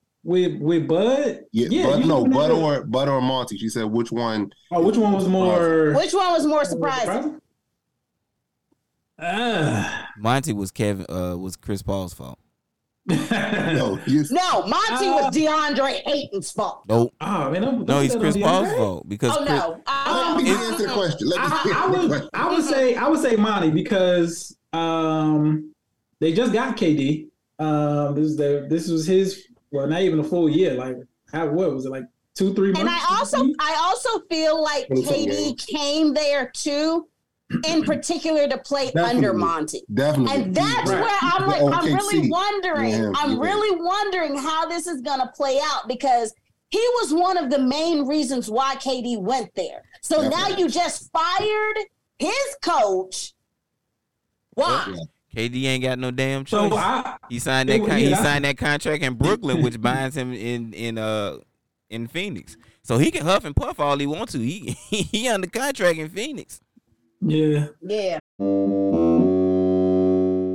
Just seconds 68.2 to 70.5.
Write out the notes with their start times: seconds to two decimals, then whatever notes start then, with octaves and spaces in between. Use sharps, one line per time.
68.40 G2
68.67 G2
68.92 E2
69.19 F#2